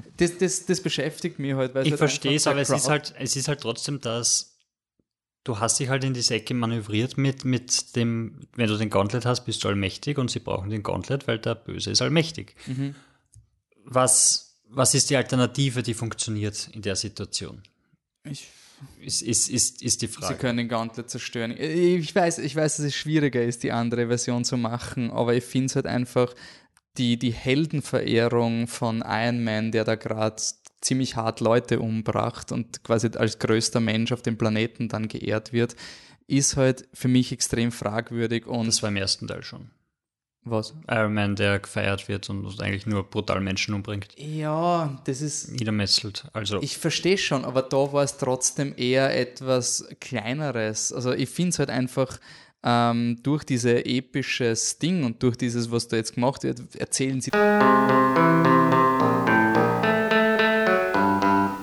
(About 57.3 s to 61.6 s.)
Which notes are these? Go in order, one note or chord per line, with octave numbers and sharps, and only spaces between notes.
G#3
C3
C3
E3
C3
C3
A#1
A2
A#1
A3
A3
A3
F#3
G2
G2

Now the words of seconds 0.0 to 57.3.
das, das, das beschäftigt mich halt. Weil ich halt verstehe es, aber es ist, halt, es ist halt trotzdem das, du hast dich halt in die Säcke manövriert mit, mit dem, wenn du den Gauntlet hast, bist du allmächtig und sie brauchen den Gauntlet, weil der Böse ist allmächtig. Mhm. Was, was ist die Alternative, die funktioniert in der Situation? Ich ist, ist, ist, ist die Frage. Sie können den Gauntlet zerstören. Ich weiß, ich weiß, dass es schwieriger ist, die andere Version zu machen, aber ich finde es halt einfach die, die Heldenverehrung von Iron Man, der da gerade ziemlich hart Leute umbracht und quasi als größter Mensch auf dem Planeten dann geehrt wird, ist halt für mich extrem fragwürdig. Und das war im ersten Teil schon. Was? Iron Man, der gefeiert wird und eigentlich nur brutal Menschen umbringt. Ja, das ist. Niedermesselt. Also. Ich verstehe schon, aber da war es trotzdem eher etwas Kleineres. Also ich finde es halt einfach, ähm, durch diese episches Ding und durch dieses, was da jetzt gemacht wird, erzählen sie